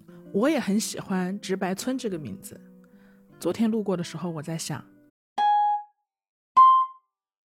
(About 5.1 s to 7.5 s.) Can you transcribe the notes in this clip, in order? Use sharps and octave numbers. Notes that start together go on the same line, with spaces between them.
G#5
C6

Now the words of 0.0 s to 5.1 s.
我也很喜欢“直白村”这个名字。昨天路过的时候，我在想，